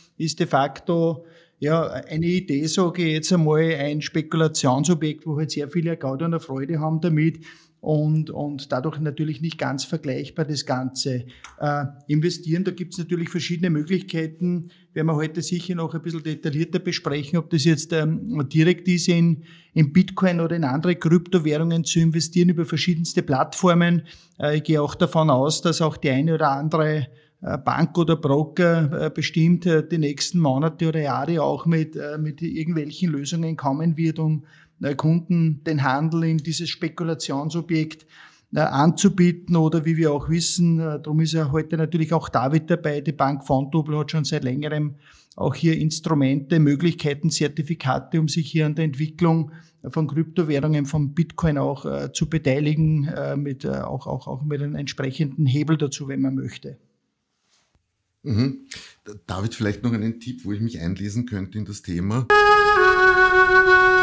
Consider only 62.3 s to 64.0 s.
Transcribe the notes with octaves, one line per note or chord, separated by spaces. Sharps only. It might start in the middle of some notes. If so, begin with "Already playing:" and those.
Already playing: G#4
F#4
F#4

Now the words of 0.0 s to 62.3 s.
ist de facto ja, eine Idee, sage ich jetzt einmal, ein Spekulationsobjekt, wo halt sehr viele Gaudi und Freude haben damit und, und dadurch natürlich nicht ganz vergleichbar das Ganze. Äh, investieren, da gibt es natürlich verschiedene Möglichkeiten, werden wir heute sicher noch ein bisschen detaillierter besprechen, ob das jetzt ähm, direkt ist, in, in Bitcoin oder in andere Kryptowährungen zu investieren über verschiedenste Plattformen. Äh, ich gehe auch davon aus, dass auch die eine oder andere Bank oder Broker äh, bestimmt äh, die nächsten Monate oder Jahre auch mit, mit irgendwelchen Lösungen kommen wird, um Kunden den Handel in dieses Spekulationsobjekt anzubieten oder wie wir auch wissen, darum ist ja heute natürlich auch David dabei, die Bank Fontobel hat schon seit längerem auch hier Instrumente, Möglichkeiten, Zertifikate, um sich hier an der Entwicklung von Kryptowährungen, von Bitcoin auch äh, zu beteiligen, äh, mit, äh, auch, auch, auch mit einem entsprechenden Hebel dazu, wenn man möchte. Mhm. David, vielleicht noch einen Tipp, wo ich mich einlesen könnte in das Thema.